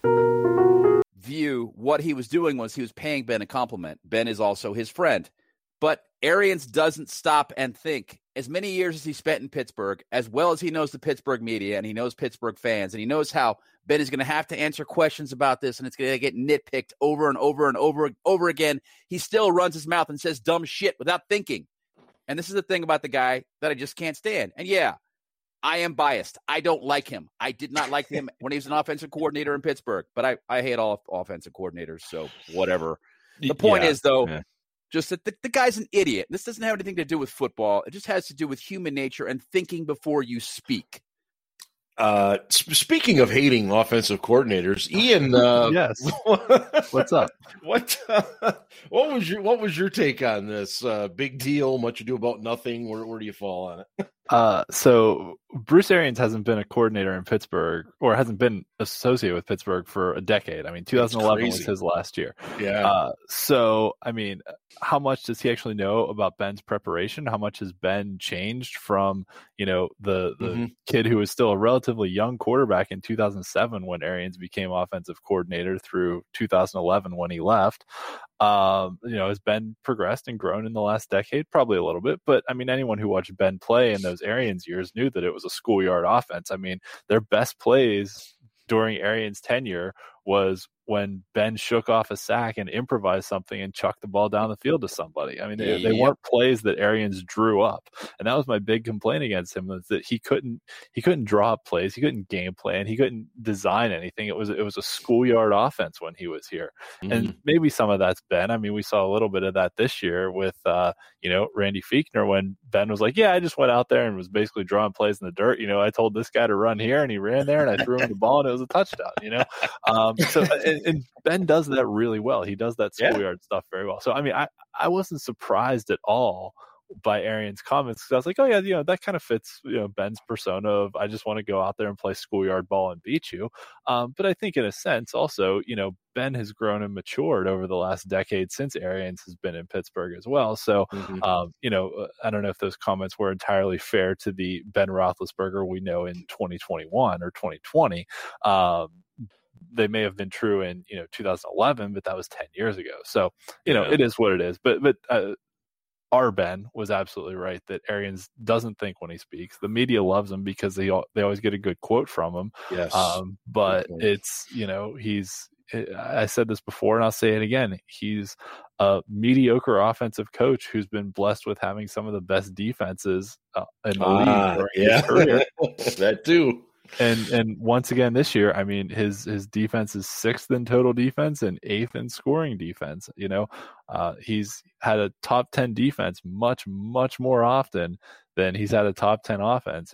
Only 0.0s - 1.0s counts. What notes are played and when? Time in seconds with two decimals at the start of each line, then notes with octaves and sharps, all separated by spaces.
0.04 B2 A#4
0.17 A#4
0.44 F4
0.57 F#4
0.84 G#4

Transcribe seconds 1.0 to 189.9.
view, what he was doing was he was paying Ben a compliment. Ben is also his friend, but Arians doesn't stop and think as many years as he spent in Pittsburgh, as well as he knows the Pittsburgh media and he knows Pittsburgh fans, and he knows how Ben is going to have to answer questions about this and it's going to get nitpicked over and over and over over again. He still runs his mouth and says dumb shit without thinking. And this is the thing about the guy that I just can't stand. And yeah, I am biased. I don't like him. I did not like him when he was an offensive coordinator in Pittsburgh, but I, I hate all offensive coordinators. So whatever. The point yeah, is, though, yeah. Just that the, the guy's an idiot. This doesn't have anything to do with football. It just has to do with human nature and thinking before you speak. Uh, speaking of hating offensive coordinators, Ian. Uh, yes. What's up? What uh, What was your What was your take on this? Uh, big deal. Much ado about nothing. Where Where do you fall on it? Uh, so Bruce Arians hasn't been a coordinator in Pittsburgh or hasn't been associated with Pittsburgh for a decade. I mean, 2011 was his last year. Yeah. Uh, so, I mean, how much does he actually know about Ben's preparation? How much has Ben changed from, you know, the, the mm-hmm. kid who was still a relatively young quarterback in 2007 when Arians became offensive coordinator through 2011 when he left? Um, you know, has Ben progressed and grown in the last decade? Probably a little bit, but I mean, anyone who watched Ben play in those Arians years knew that it was a schoolyard offense. I mean, their best plays during Arians' tenure was when Ben shook off a sack and improvised something and chucked the ball down the field to somebody. I mean, they, they weren't plays that Arians drew up, and that was my big complaint against him was that he couldn't he couldn't draw up plays, he couldn't game plan, he couldn't design anything. It was it was a schoolyard offense when he was here, mm-hmm. and maybe some of that's Ben. I mean, we saw a little bit of that this year with uh, you know Randy Fichtner when Ben was like, "Yeah, I just went out there and was basically drawing plays in the dirt." You know, I told this guy to run here, and he ran there, and I threw him the ball, and it was a touchdown. You know, um, so. And, and, Ben does that really well. He does that schoolyard yeah. stuff very well. So I mean, I I wasn't surprised at all by Arians' comments because I was like, oh yeah, you know that kind of fits you know Ben's persona of I just want to go out there and play schoolyard ball and beat you. Um, but I think in a sense also, you know, Ben has grown and matured over the last decade since Arians has been in Pittsburgh as well. So, mm-hmm. um, you know, uh, I don't know if those comments were entirely fair to the Ben Roethlisberger we know in 2021 or 2020. Um, they may have been true in you know 2011, but that was 10 years ago. So you know it is what it is. But but uh, our Ben was absolutely right that Arians doesn't think when he speaks. The media loves him because they they always get a good quote from him. Yes, um, but it's you know he's I said this before and I'll say it again. He's a mediocre offensive coach who's been blessed with having some of the best defenses uh, in the ah, league. Yeah, that too and and once again this year, I mean his his defense is sixth in total defense and eighth in scoring defense. You know, uh, he's had a top ten defense much much more often than he's had a top ten offense.